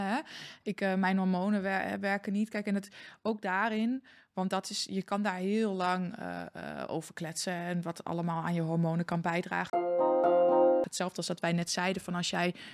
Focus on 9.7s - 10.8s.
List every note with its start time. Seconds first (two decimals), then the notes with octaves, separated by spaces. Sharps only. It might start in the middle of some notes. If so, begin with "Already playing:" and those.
9.73 F3 F5
9.99 C4 D#4
10.23 F3 F5
10.49 C4 D#4